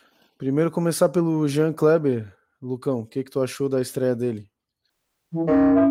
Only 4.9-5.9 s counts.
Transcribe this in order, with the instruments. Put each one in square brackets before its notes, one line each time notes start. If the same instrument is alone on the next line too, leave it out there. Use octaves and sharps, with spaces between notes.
[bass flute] E3
[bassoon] D#3 [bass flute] C#4
[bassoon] E4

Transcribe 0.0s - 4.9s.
Primeiro começar pelo Jean Kleber, Lucão, o que, que tu achou da estreia dele?